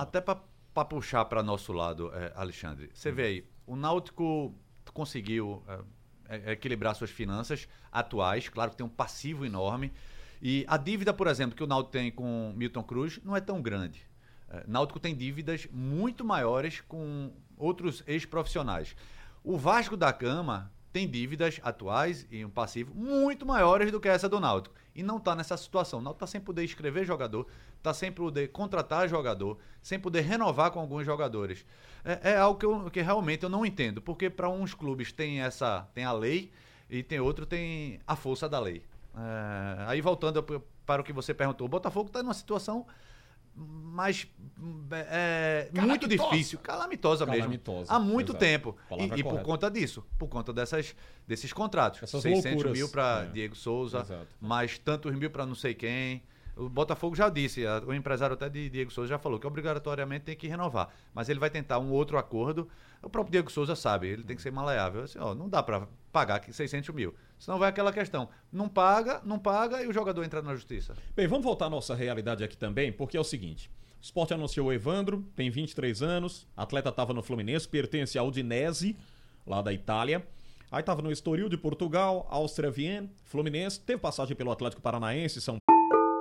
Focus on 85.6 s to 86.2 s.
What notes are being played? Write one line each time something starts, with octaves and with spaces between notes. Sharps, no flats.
E4 A5
A4 C5